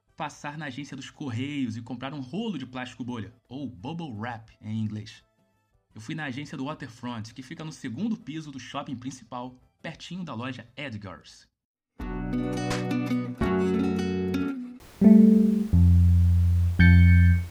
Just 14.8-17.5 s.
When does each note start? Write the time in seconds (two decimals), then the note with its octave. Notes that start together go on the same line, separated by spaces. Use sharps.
15.01 G3 A3
15.73 F2
16.79 F2 G6 A6 C#7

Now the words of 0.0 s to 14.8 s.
Passar na agência dos Correios e comprar um rolo de plástico bolha, ou bubble wrap em inglês. Eu fui na agência do Waterfront, que fica no segundo piso do shopping principal, pertinho da loja Edgars.